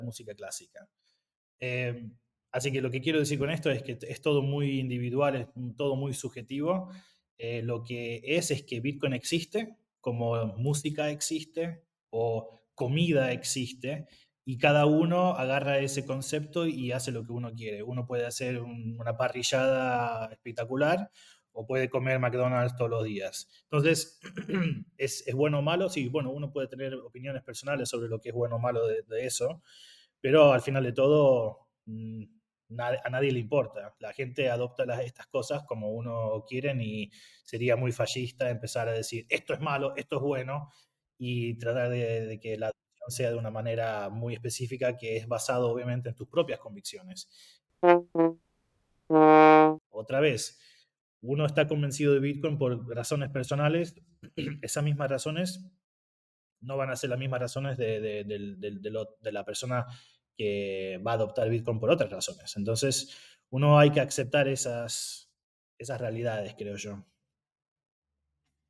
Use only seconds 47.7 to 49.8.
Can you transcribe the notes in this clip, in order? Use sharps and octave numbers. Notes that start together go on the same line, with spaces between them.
F3
E3
D#3